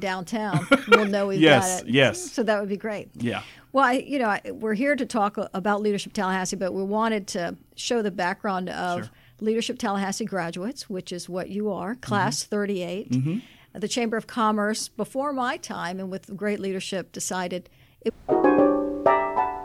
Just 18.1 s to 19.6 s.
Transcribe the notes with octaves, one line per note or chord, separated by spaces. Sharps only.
E4 F#4 G#4 A#4 D#5 F#5
D4 F#4 G4 C5 G#5 C#6
D4 G4 C#5 D5
G4 D5 E5 G5 G#5 A#5
F#5 A5 B5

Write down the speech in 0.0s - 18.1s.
downtown. We'll know we've Yes, got it. yes. So that would be great. Yeah. Well, I, you know, I, we're here to talk about Leadership Tallahassee, but we wanted to show the background of Sure. Leadership Tallahassee graduates, which is what you are, Mm-hmm. class 38. The Chamber of Commerce, before my time and with great leadership, decided it